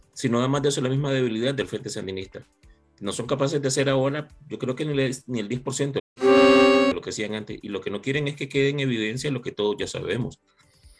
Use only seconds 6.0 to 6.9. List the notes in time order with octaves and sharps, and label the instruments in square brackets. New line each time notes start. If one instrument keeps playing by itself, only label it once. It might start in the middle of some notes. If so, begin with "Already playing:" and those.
[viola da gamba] C4 C#4 C#5 [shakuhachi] G4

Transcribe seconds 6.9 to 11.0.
lo que hacían antes, y lo que no quieren es que quede en evidencia lo que todos ya sabemos.